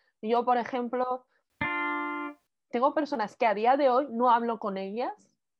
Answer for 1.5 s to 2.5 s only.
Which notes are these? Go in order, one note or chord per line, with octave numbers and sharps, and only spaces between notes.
D4 F4